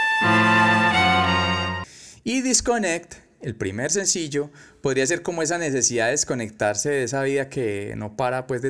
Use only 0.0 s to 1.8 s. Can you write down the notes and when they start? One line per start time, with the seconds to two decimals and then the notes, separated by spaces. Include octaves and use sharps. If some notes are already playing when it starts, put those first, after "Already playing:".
Already playing: A5
0.21 A2 F3
0.92 F#2 F3 F#5
1.26 A#5